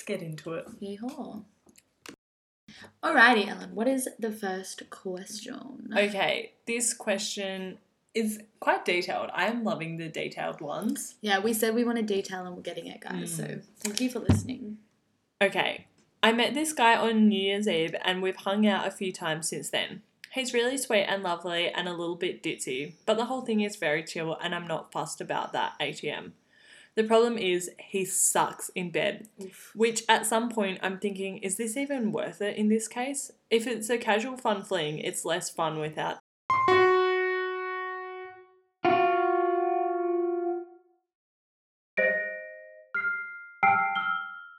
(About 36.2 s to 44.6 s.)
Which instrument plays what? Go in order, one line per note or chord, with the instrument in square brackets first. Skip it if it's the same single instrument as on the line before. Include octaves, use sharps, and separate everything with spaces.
[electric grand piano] C6
F#4
[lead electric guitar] F4 F#4
[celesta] C5 D#5 A#6 D7
F6 C7
G5 A5 E6 F6 C7 D7
E6 F6 G7